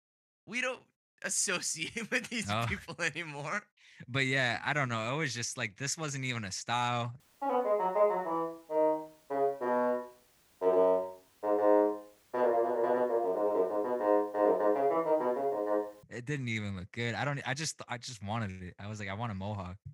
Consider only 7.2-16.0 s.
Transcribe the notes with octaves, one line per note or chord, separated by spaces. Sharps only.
C#4
B3
G#3
F#3
G#3
F#3
E3
D#3
C#3
B2
F#2
F#2
G#2
G#2
B2
A#2
A#2
B2
A#2
B2
B2
A#2
F#2
G#2
G#2
F#2
G#2
B2
G#2
G#2
F#2
G#2
C#3
E3
D#3
B2
C#3
G#2
G#2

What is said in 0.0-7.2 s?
We don't associate with these Oh. people anymore. But yeah, I don't know. It was just like this wasn't even a style.